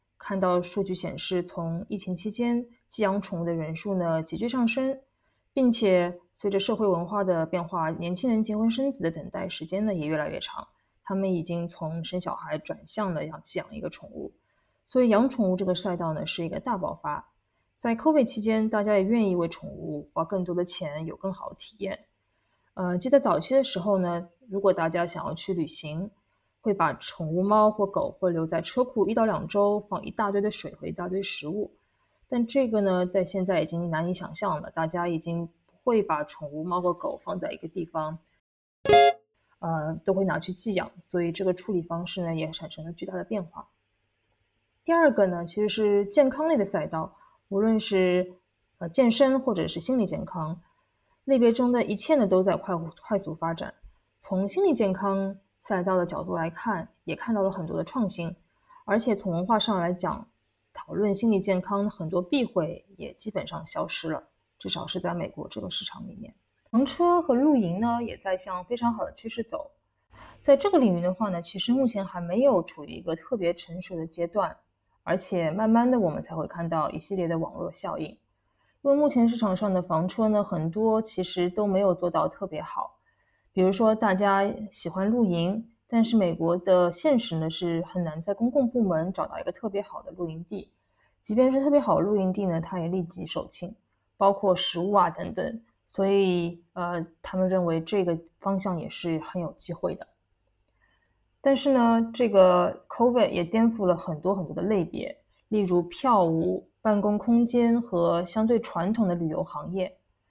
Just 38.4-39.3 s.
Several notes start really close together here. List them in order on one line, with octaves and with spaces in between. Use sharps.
C#5 G#4 F5